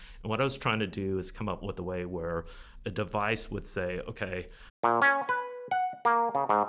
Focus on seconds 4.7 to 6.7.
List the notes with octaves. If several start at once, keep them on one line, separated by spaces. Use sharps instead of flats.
A#2
C#4
B4
F#5
A#3
C#3
G#2